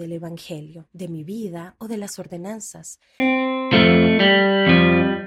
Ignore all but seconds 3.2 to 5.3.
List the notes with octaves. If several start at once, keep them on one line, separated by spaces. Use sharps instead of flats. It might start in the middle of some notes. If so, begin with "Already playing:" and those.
Already playing: C4
F2 F3 A3
G3
F2 F3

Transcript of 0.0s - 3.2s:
del Evangelio, de mi vida o de las ordenanzas,